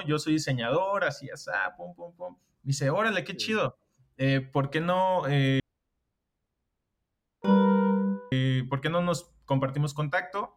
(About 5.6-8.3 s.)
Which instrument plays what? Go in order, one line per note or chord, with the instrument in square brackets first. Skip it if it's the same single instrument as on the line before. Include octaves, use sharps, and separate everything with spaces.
[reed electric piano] G3 [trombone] A#4 [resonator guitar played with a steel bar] B4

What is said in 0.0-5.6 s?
Yo soy diseñador, así, así, pum, pum, pum. Dice, órale, qué chido. ¿por, qué no,